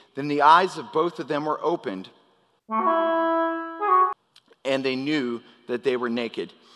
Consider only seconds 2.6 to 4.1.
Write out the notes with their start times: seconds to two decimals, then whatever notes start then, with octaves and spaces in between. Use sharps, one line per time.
2.70 A3
2.80 F#4
2.87 E4
3.81 G#4
3.88 F#4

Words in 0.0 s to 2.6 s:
Then the eyes of both of them were opened,